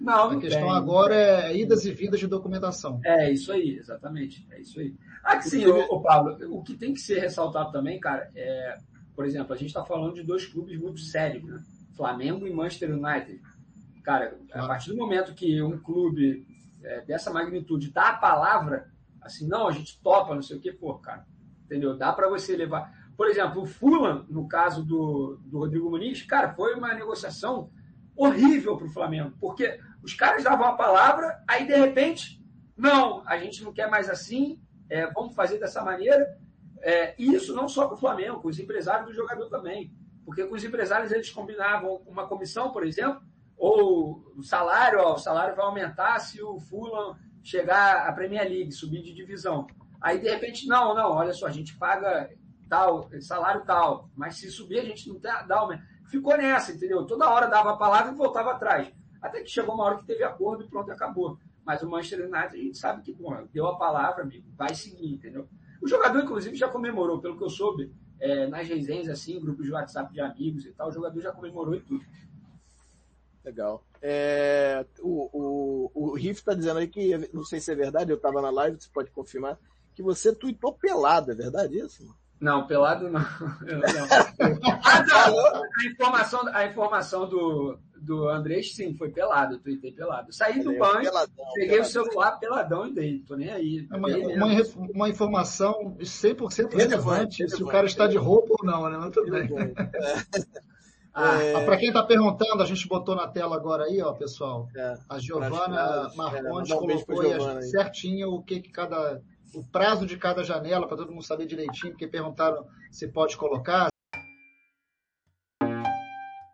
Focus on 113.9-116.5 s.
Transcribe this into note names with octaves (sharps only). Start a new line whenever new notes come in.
D7
A#2
G5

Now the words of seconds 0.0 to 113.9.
Não, não A questão tem. agora é idas e vindas de documentação. É, isso aí, exatamente, é isso aí. Ah, sim, o, o Pablo, o que tem que ser ressaltado também, cara, é, por exemplo, a gente está falando de dois clubes muito sérios, né? Flamengo e Manchester United. Cara, a partir do momento que um clube é, dessa magnitude dá a palavra, assim, não, a gente topa, não sei o que, pô, cara, entendeu? Dá para você levar. Por exemplo, o Fulham, no caso do, do Rodrigo Muniz, cara, foi uma negociação horrível para o Flamengo, porque os caras davam a palavra, aí de repente, não, a gente não quer mais assim, é, vamos fazer dessa maneira. É, e isso não só para o Flamengo, com os empresários do jogador também. Porque com os empresários eles combinavam uma comissão, por exemplo, ou o salário, ó, o salário vai aumentar se o Fulham chegar à Premier League, subir de divisão. Aí, de repente, não, não, olha só, a gente paga tal, salário tal, mas se subir a gente não dá aumento. Ficou nessa, entendeu? Toda hora dava a palavra e voltava atrás. Até que chegou uma hora que teve acordo e pronto, acabou. Mas o Manchester United, a gente sabe que, bom, deu a palavra, amigo, vai seguir, entendeu? O jogador, inclusive, já comemorou, pelo que eu soube, é, nas resenhas, assim, grupos de WhatsApp de amigos e tal, o jogador já comemorou e tudo. Legal. É, o, o, o Riff está dizendo aí que, não sei se é verdade, eu estava na live, você pode confirmar, que você tweetou pelado, é verdade isso? Não, pelado não. não. Ah, não. A informação, a informação do, do Andrés, sim, foi pelado. Eu tuitei pelado. Saí do banho, peladão, peguei peladão. o celular peladão e dei. Tô nem aí. É uma, uma, uma, informação 100% relevante, se o cara está de roupa ou não, né? Mas tudo bem. Ah, é... Para quem está perguntando, a gente botou na tela agora aí, ó, pessoal. É, a Giovana Marcondes é, colocou aí certinho o que, que cada o prazo de cada janela, para todo mundo saber direitinho, porque perguntaram se pode colocar,